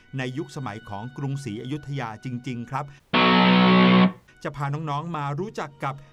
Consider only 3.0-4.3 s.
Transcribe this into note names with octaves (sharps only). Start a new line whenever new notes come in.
B1 F#3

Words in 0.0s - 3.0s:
ในยุคสมัยของกรุงศรีอยุธยาจริง ๆ ครับ